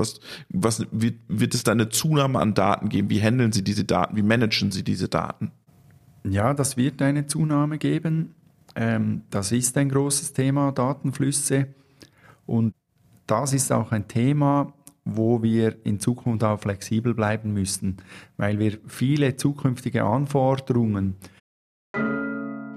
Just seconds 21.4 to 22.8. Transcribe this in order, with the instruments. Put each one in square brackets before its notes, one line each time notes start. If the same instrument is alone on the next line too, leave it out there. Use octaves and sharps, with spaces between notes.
[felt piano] C#3 A3 D#6 F6 B6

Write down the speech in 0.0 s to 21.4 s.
Was, was wird, wird es da eine Zunahme an Daten geben? Wie handeln Sie diese Daten? Wie managen Sie diese Daten? Ja, das wird eine Zunahme geben. Ähm, das ist ein großes Thema, Datenflüsse. Und das ist auch ein Thema, wo wir in Zukunft auch flexibel bleiben müssen, weil wir viele zukünftige Anforderungen,